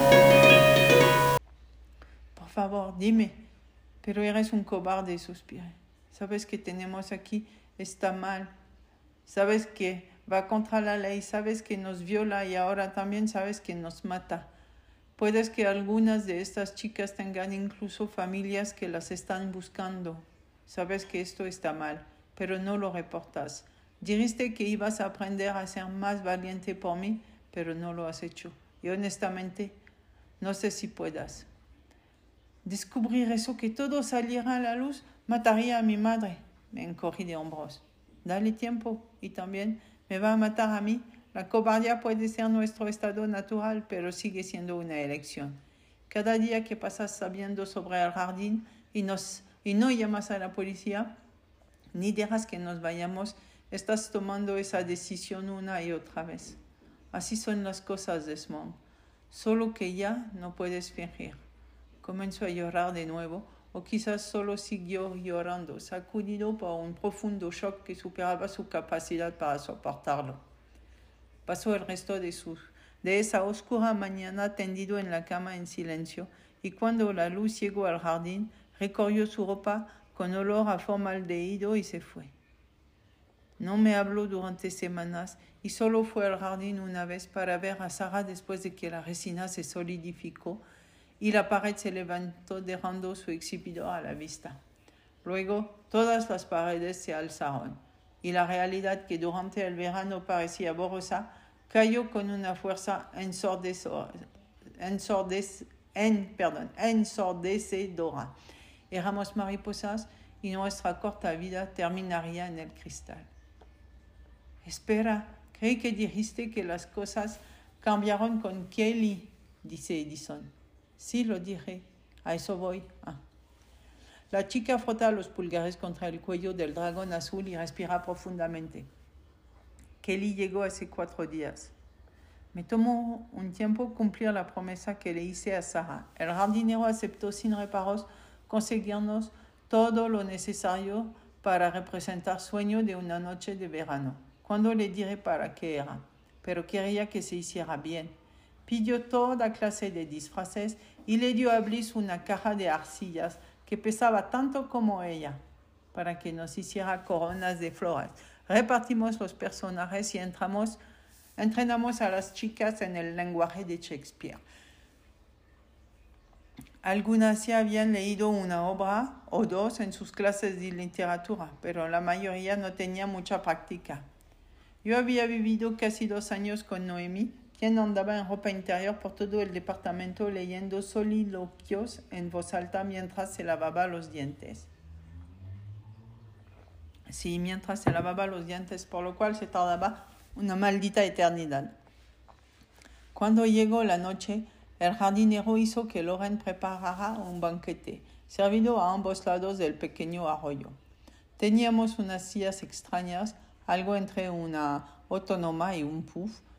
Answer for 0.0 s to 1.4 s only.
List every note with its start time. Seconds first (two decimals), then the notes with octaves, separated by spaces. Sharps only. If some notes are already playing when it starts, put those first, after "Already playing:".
Already playing: C#3 G#3 B3 D#5
0.12 C#5
0.30 D#5
0.43 D#5
0.50 C#5
0.76 D#5
0.90 B4
1.01 C#5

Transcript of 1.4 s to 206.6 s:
Por favor, dime, pero eres un cobarde, suspiré. Sabes que tenemos aquí está mal. Sabes que va contra la ley, sabes que nos viola y ahora también sabes que nos mata. Puedes que algunas de estas chicas tengan incluso familias que las están buscando. Sabes que esto está mal, pero no lo reportas. Dijiste que ibas a aprender a ser más valiente por mí, pero no lo has hecho. Y honestamente, no sé si puedas. Descubrir eso, que todo saliera a la luz, mataría a mi madre. Me encogí de hombros. Dale tiempo y también me va a matar a mí. La cobardía puede ser nuestro estado natural, pero sigue siendo una elección. Cada día que pasas sabiendo sobre el jardín y nos y no llamas a la policía, ni dejas que nos vayamos, estás tomando esa decisión una y otra vez. Así son las cosas, Desmond. Solo que ya no puedes fingir. Comenzó a llorar de nuevo, o quizás solo siguió llorando, sacudido por un profundo shock que superaba su capacidad para soportarlo. Pasó el resto de, su, de esa oscura mañana tendido en la cama en silencio, y cuando la luz llegó al jardín, recorrió su ropa con olor a formaldehído y se fue. No me habló durante semanas y solo fue al jardín una vez para ver a Sara después de que la resina se solidificó y la pared se levantó dejando su exhibidor a la vista. Luego todas las paredes se alzaron y la realidad que durante el verano parecía borrosa cayó con una fuerza ensordecedora. Éramos mariposas y nuestra corta vida terminaría en el cristal. Espera, creí que dijiste que las cosas cambiaron con Kelly, dice Edison. Sí, lo dije. A eso voy. Ah. La chica frota los pulgares contra el cuello del dragón azul y respira profundamente. Kelly llegó hace cuatro días. Me tomó un tiempo cumplir la promesa que le hice a Sara. El jardinero aceptó sin reparos conseguirnos todo lo necesario para representar sueño de una noche de verano. Cuando le diré para qué era, pero quería que se hiciera bien. Pidió toda clase de disfraces y le dio a Bliss una caja de arcillas que pesaba tanto como ella, para que nos hiciera coronas de flores. Repartimos los personajes y entramos, entrenamos a las chicas en el lenguaje de Shakespeare. Algunas ya habían leído una obra o dos en sus clases de literatura, pero la mayoría no tenía mucha práctica. Yo había vivido casi dos años con Noemi, quien andaba en ropa interior por todo el departamento leyendo soliloquios en voz alta mientras se lavaba los dientes. Sí, mientras se lavaba los dientes, por lo cual se tardaba una maldita eternidad. Cuando llegó la noche, el jardinero hizo que Loren preparara un banquete. servido a ambos lados del pequeño arroyo. Teníamos unas sillas extrañas, algo entre una autónoma y un puff,